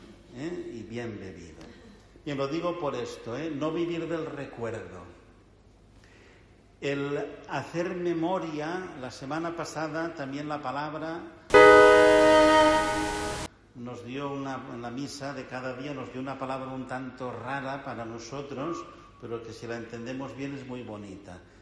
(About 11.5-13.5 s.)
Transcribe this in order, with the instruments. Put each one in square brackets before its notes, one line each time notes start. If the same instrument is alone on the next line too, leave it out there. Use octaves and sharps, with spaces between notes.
[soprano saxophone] D#4 [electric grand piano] G#4 B4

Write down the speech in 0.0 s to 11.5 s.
¿eh? y bien bebido. Bien, lo digo por esto, ¿eh? no vivir del recuerdo. El hacer memoria, la semana pasada también la palabra